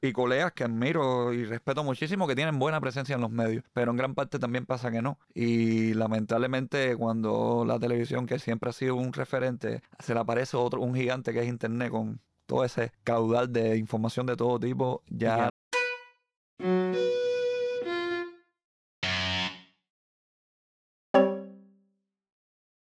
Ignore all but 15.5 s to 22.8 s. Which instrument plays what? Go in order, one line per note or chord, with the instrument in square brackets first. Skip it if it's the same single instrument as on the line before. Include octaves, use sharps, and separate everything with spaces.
[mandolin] B4
[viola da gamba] F#3
B4
F4
[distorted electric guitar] F#2
[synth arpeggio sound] G3 C4 C#5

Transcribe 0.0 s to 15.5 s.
y colegas que admiro y respeto muchísimo que tienen buena presencia en los medios, pero en gran parte también pasa que no. Y lamentablemente cuando la televisión, que siempre ha sido un referente, se le aparece otro, un gigante que es Internet con todo ese caudal de información de todo tipo, ya